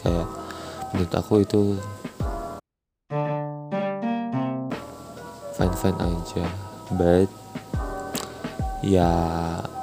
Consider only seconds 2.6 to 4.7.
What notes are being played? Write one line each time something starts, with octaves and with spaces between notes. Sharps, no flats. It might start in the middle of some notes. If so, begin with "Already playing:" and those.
D3
G3
A#3
C3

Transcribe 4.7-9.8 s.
fine fine aja. But ya